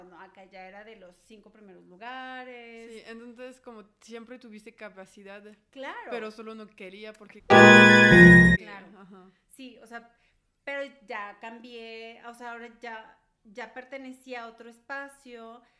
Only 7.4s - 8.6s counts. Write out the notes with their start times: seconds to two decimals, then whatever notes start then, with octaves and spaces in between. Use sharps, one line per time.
7.50 A#2 G#3 G4 B4 G#6 A6
8.11 C2 F3 A#6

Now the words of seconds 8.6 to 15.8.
Claro. Sí, o sea, pero ya cambié, o sea, ahora ya, ya pertenecía a otro espacio,